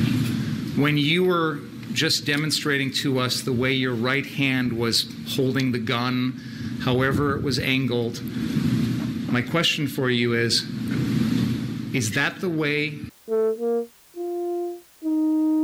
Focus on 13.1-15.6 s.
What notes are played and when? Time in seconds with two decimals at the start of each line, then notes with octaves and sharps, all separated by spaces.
13.29 A3
13.58 A#3
14.16 F4
15.04 D#4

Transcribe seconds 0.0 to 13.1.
When you were just demonstrating to us the way your right hand was holding the gun, however it was angled, my question for you is Is that the way